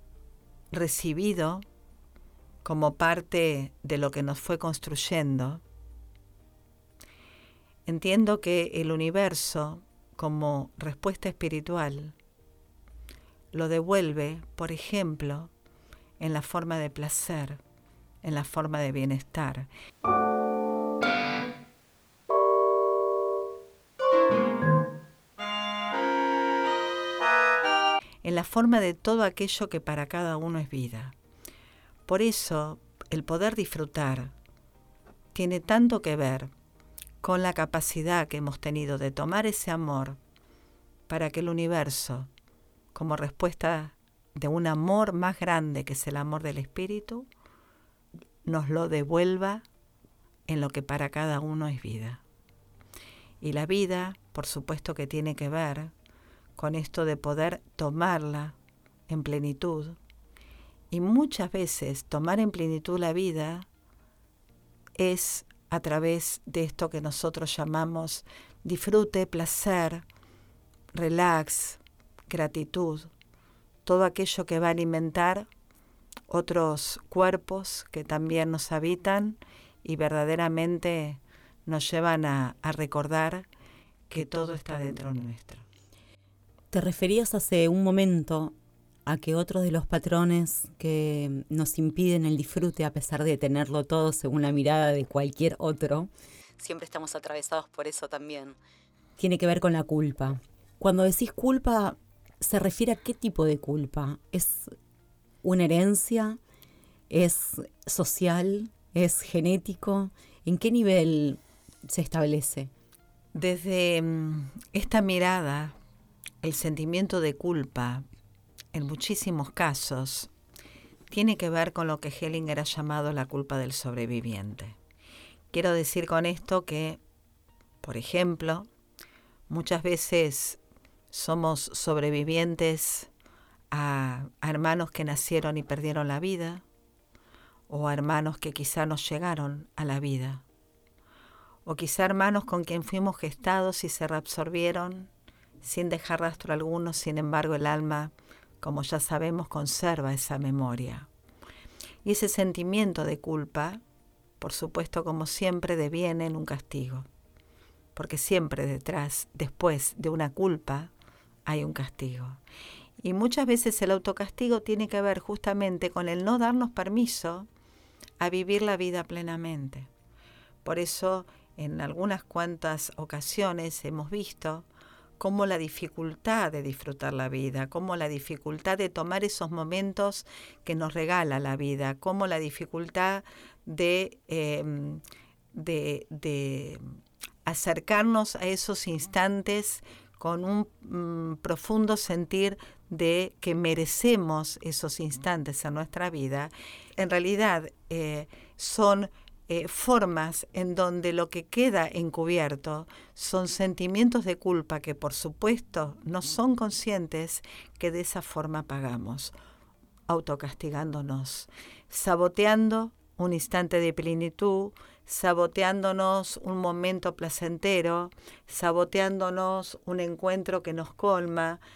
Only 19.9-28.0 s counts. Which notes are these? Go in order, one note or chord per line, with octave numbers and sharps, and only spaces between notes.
A3 C4 D4 F#4 D6
D3 B3 F5
G4 A#4 D5 E5 B5 C#6
C5 D5 C6 C#6
D4 E4 A#4
B2 G#3 A#3
D#3 C5 G#6
G#3 F5
C#4 F4 A#4 C5 B5
D#5
A#3 B4 E5 G#5 A#5 D#6
D#4 G4 G5 F6